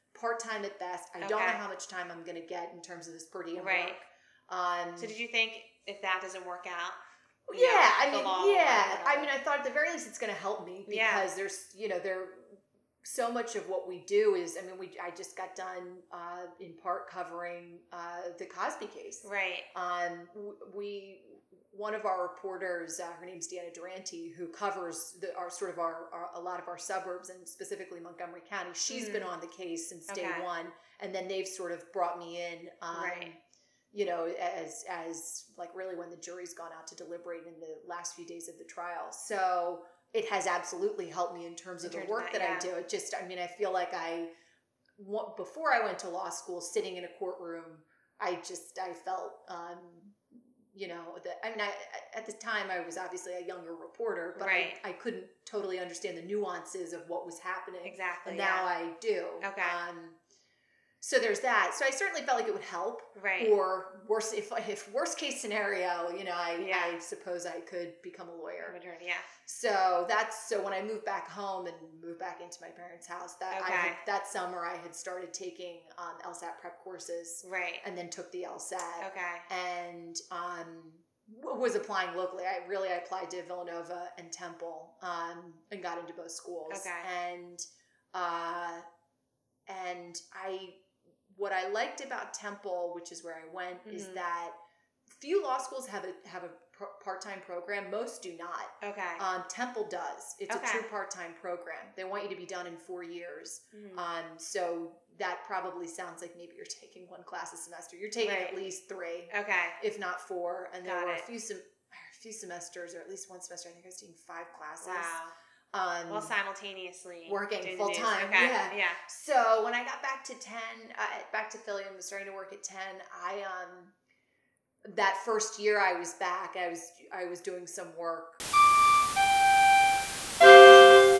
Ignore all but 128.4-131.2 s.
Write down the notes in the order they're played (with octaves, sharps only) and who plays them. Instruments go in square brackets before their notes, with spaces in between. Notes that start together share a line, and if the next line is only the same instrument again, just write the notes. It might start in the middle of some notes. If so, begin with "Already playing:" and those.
[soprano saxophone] D6
G5
[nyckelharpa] G4 C5 [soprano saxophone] F5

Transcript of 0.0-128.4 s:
part-time at best i don't know how much time i'm gonna get in terms of this per diem Right. work um So did you think if that doesn't work out? yeah, know, I mean, yeah. I mean, I thought at the very least it's going to help me because Yeah. there's, you know, there so much of what we do is. I mean, we I just got done uh, in part covering uh, the Cosby case. Right. Um, we one of our reporters, uh, her name's Deanna Durante, who covers the, our sort of our, our a lot of our suburbs and specifically Montgomery County. She's Mhm. been on the case since day one, and then they've sort of brought me in. Um, Right. You know, as as like really when the jury's gone out to deliberate in the last few days of the trial. So it has absolutely helped me in terms In of the of work that, that, I do. It just, I mean, I feel like I, before I went to law school, sitting in a courtroom, I just, I felt, um, you know, that, I mean, I, at the time I was obviously a younger reporter, but Right. I, I couldn't totally understand the nuances of what was happening. Exactly. And now yeah. I do. Okay. Um, so there's that. So I certainly felt like it would help. Right. Or worse, if if worst case scenario, you know, I, Yeah. I suppose I could become a lawyer. Yeah. So that's so when I moved back home and moved back into my parents' house, that I had, that summer I had started taking um, LSAT prep courses Right. and then took the LSAT Okay. and um, was applying locally. I really I applied to Villanova and Temple um, and got into both schools. Okay. And uh, and I what I liked about Temple, which is where I went, is Mhm. that few law schools have a have a part-time program. Most do not. Okay. Um, Temple does. It's Okay. a true part-time program. They want you to be done in four years. Mhm. Um, so that probably sounds like maybe you're taking one class a semester. You're taking Right. at least three, okay. if not four. And there Got were it. a few sem- a few semesters, or at least one semester. I think I was taking five classes. Wow. Um, Well, simultaneously working full time. Okay. yeah. Yeah. So when I got back to ten, uh, back to Philly, and was starting to work at ten, I um, that first year I was back, I was I was doing some work.